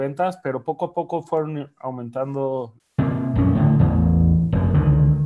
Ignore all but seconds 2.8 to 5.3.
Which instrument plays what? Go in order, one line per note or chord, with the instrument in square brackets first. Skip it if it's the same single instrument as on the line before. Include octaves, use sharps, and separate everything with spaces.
[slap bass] C3 A3 A#3
A#1 F#2 C#4
A2 D3
A1 E2
F1 F#2
C#2 D3 D#3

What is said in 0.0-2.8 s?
ventas, pero poco a poco fueron aumentando